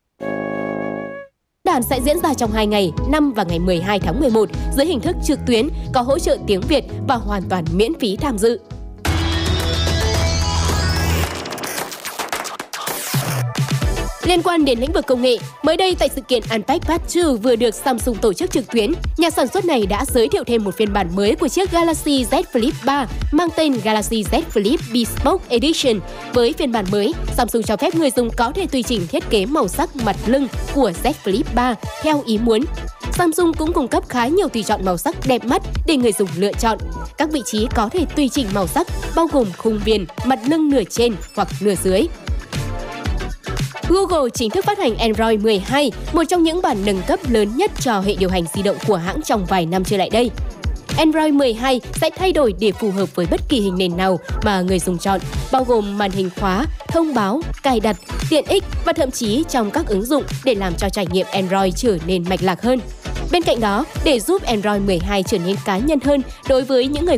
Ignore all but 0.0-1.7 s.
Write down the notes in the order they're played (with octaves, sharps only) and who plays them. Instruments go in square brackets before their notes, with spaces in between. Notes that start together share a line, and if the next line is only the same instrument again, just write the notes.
[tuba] G#1 [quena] C#5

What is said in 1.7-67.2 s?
đàn sẽ diễn ra trong 2 ngày, 5 và ngày 12 tháng 11 dưới hình thức trực tuyến, có hỗ trợ tiếng Việt và hoàn toàn miễn phí tham dự. Liên quan đến lĩnh vực công nghệ, mới đây tại sự kiện Unpacked Part 2 vừa được Samsung tổ chức trực tuyến, nhà sản xuất này đã giới thiệu thêm một phiên bản mới của chiếc Galaxy Z Flip 3 mang tên Galaxy Z Flip Bespoke Edition. Với phiên bản mới, Samsung cho phép người dùng có thể tùy chỉnh thiết kế màu sắc mặt lưng của Z Flip 3 theo ý muốn. Samsung cũng cung cấp khá nhiều tùy chọn màu sắc đẹp mắt để người dùng lựa chọn. Các vị trí có thể tùy chỉnh màu sắc bao gồm khung viền, mặt lưng nửa trên hoặc nửa dưới. Google chính thức phát hành Android 12, một trong những bản nâng cấp lớn nhất cho hệ điều hành di động của hãng trong vài năm trở lại đây. Android 12 sẽ thay đổi để phù hợp với bất kỳ hình nền nào mà người dùng chọn, bao gồm màn hình khóa, thông báo, cài đặt, tiện ích và thậm chí trong các ứng dụng để làm cho trải nghiệm Android trở nên mạch lạc hơn. Bên cạnh đó, để giúp Android 12 trở nên cá nhân hơn đối với những người